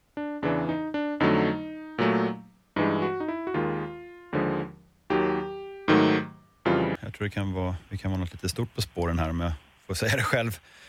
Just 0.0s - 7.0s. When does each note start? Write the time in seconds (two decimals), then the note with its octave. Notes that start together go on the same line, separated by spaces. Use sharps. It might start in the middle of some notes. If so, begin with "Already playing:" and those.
0.17 D4
0.42 E2 C#3 E3 D4
0.69 D#4
0.94 D4
1.20 F2 D3 F#3 A3 D#4
1.98 A#2 F#3 A3
2.76 G2 E3 G#3 D#4
3.02 F#4
3.20 D#4
3.28 E4
3.47 F#4
3.54 D#2 D#3 G#3 F4
4.33 D#2 D3 F3 G#3
5.10 D#2 D#3 F#3 G4
5.88 G#2 D#3 F#3 A3
6.65 F2 C#3 E3 G3 F4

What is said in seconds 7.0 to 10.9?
Jag tror det kan vara, det kan vara något lite stort på spåren här om jag får säga det själv.